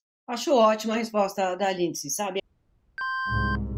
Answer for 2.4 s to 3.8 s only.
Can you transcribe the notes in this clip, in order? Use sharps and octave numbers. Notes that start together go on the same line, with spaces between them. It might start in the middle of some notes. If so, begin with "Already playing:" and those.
C6 G6
C2 G#2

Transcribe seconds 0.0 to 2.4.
Acho ótima a resposta da Lindsay, sabe?